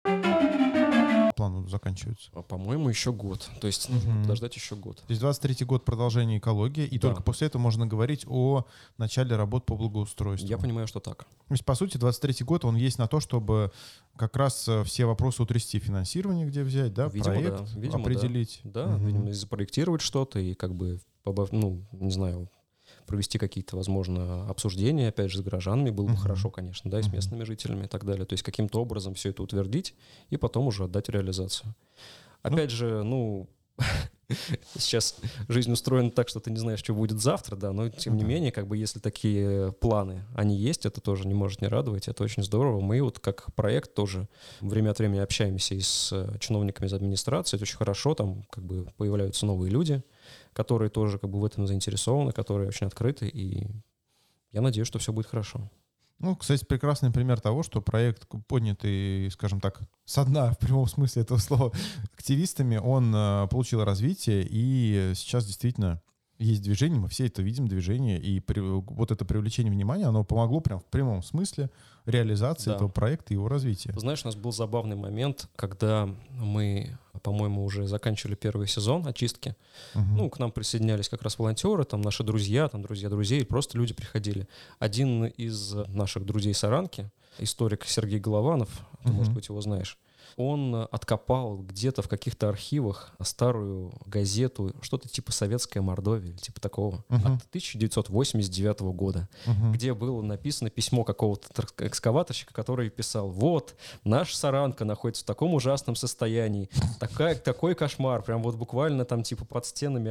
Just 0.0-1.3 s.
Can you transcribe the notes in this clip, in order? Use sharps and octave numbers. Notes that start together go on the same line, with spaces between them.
F#3 G4
G3 F4
E4
C#4 D#4
C#4
C4
B3 D#4
D4
A#3 C#4
D4
A3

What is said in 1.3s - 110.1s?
плану заканчиваются? По-моему, еще год. То есть угу. нужно подождать еще год. То есть 23 год продолжения экологии, и да. только после этого можно говорить о начале работ по благоустройству. Я понимаю, что так. То есть, по сути, 23 год, он есть на то, чтобы как раз э, все вопросы утрясти финансирование, где взять, да, видимо, проект да. Видимо, определить. Да, да угу. видимо, запроектировать что-то и как бы, ну, не знаю, провести какие-то, возможно, обсуждения, опять же, с горожанами было бы хорошо, конечно, да, и с местными жителями и так далее. То есть каким-то образом все это утвердить и потом уже отдать реализацию. Опять ну, же, ну, сейчас жизнь устроена так, что ты не знаешь, что будет завтра, да, но тем не менее, как бы если такие планы, они есть, это тоже не может не радовать, это очень здорово. Мы вот как проект тоже время от времени общаемся и с э, чиновниками из администрации, это очень хорошо, там как бы появляются новые люди, которые тоже как бы в этом заинтересованы, которые очень открыты, и я надеюсь, что все будет хорошо. Ну, кстати, прекрасный пример того, что проект, поднятый, скажем так, со дна в прямом смысле этого слова активистами, он э, получил развитие, и сейчас действительно есть движение, мы все это видим, движение, и при, вот это привлечение внимания, оно помогло прям в прямом смысле реализации да. этого проекта и его развития. Знаешь, у нас был забавный момент, когда мы, по-моему, уже заканчивали первый сезон очистки. Угу. Ну, к нам присоединялись как раз волонтеры, там наши друзья, там друзья друзей, просто люди приходили. Один из наших друзей Саранки, историк Сергей Голованов, ты, угу. может быть, его знаешь, он откопал где-то в каких-то архивах старую газету, что-то типа «Советская Мордовия» или типа такого, uh-huh. от 1989 года, uh-huh. где было написано письмо какого-то экскаваторщика, который писал, вот, наш Саранка находится в таком ужасном состоянии, такая, такой кошмар, прям вот буквально там типа под стенами